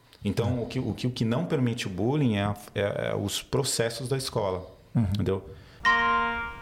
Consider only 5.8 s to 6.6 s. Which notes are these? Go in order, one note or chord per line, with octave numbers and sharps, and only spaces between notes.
A#3 C6 A#6